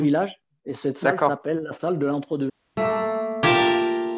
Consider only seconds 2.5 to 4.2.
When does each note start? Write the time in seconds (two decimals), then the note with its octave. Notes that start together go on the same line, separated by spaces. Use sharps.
2.77 A3 A#3
3.43 F4 G4 A#4 A5